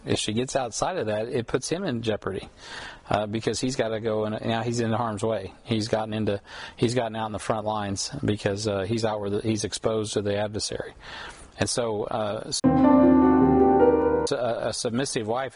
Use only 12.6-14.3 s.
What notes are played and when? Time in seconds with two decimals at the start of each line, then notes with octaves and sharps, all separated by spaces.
12.64 D#2 C4
12.84 D4
13.03 D#3 F4
13.22 F#4
13.41 D#2 G4
13.60 G4
13.79 D#3 A#4
13.99 B4